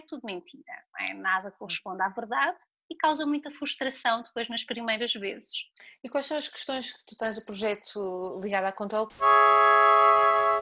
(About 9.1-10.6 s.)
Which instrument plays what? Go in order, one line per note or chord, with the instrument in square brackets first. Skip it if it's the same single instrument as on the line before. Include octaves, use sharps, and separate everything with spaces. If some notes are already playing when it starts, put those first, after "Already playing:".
[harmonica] G#4 C#5 E5